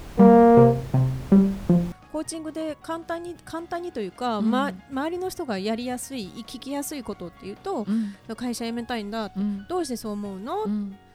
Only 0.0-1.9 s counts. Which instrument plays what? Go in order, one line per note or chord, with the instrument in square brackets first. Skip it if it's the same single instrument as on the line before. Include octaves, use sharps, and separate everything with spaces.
[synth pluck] G3 [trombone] A#3
[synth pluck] C3
C3
G3
F3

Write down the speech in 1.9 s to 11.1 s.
コーチングで簡単に簡単にというか、うん。ま、周りの人がやりやすい聞きやすいことっていうと、うん。会社辞めたいんだうん。どうしてそう思うの、うん